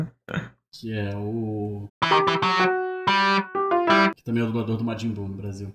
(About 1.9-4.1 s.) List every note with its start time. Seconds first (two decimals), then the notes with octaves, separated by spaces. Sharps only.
2.02 E3
2.11 D#3 G4
2.27 E3
2.43 F#3
2.60 F#4
3.08 G3
3.55 G4
3.71 F4
3.87 G3 E4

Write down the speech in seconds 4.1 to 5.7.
Que também é o dublador do Majin Buu no Brasil.